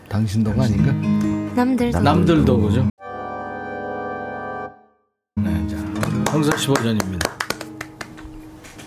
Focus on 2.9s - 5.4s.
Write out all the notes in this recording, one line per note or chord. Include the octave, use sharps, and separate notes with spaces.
D2 G#2 B3 D5 G5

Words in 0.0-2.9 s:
당신도가 아닌가? 남들 남- 남들도 그죠?